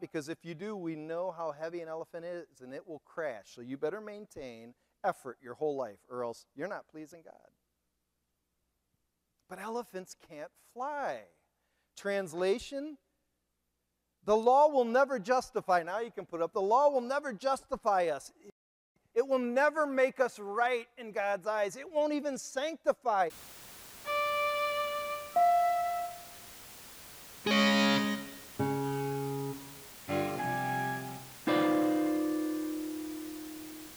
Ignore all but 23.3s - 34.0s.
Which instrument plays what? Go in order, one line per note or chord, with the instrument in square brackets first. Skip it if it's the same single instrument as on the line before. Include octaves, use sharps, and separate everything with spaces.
[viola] D5
[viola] E5 [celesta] F5
[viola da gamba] G#3 C#4 D#5 [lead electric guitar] G#4 C#5
[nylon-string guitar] C#3
[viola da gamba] G2 D3 F4
[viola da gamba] C3 F3 G3 [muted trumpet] G#5
[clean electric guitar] D#4 F4 B4 C5 D5